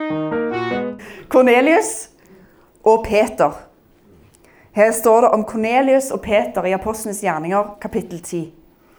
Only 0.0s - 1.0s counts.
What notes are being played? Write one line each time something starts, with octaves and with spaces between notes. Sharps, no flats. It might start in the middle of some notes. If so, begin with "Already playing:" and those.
Already playing: D#4
D#3
A#3 D#4 A#4
A#2 F#4
G#3 B3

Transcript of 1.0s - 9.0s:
Kornelius og Peter. Her står det om Kornelius og Peter i Apostlenes gjerninger, kapittel 10.